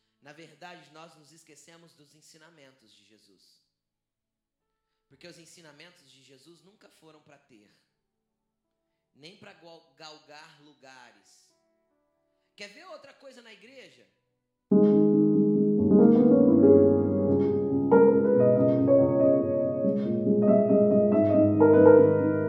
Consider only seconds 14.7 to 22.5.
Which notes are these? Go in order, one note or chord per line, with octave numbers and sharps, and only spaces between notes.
D#3 G#3
D#3
D#3
G#3
G#3
D#2
G#3
D#3 A#3
B3
D#3
C#4
G2
E4
G2 G#4
G2
G3
C#2
C#2
C#2
G#3 A#4
A#4
C#2
B4
B2
D#5
C#2 D#5
C#2
C#5
C#2
C#2 D#5
C#2
C#2
G#3
A#2
G#3
D#5
G#3 E5
G#3 D#5
G#3 D#5
G#2 E5
G#2 D#5
D#3
A#4
G#2 B4
A#4
D#3
D#3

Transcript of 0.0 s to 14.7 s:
Na verdade, nós nos esquecemos dos ensinamentos de Jesus. Porque os ensinamentos de Jesus nunca foram para ter, nem para galgar lugares. Quer ver outra coisa na igreja?